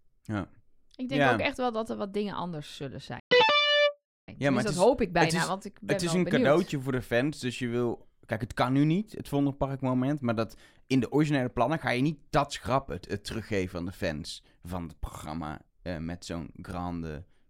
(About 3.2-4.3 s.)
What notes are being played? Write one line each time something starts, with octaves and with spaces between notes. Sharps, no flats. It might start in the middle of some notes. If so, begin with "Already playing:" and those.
B4
A5
D5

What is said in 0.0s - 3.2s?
Ja. Ik denk Ja. ook echt wel dat er wat dingen anders zullen zijn.